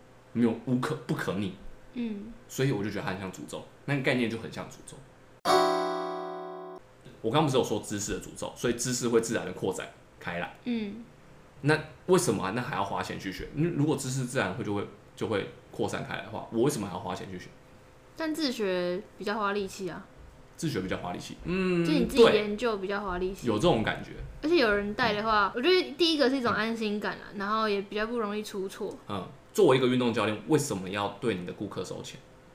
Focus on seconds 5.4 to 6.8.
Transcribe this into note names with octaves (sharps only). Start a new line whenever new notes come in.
F3 D4 E4 F#4 G4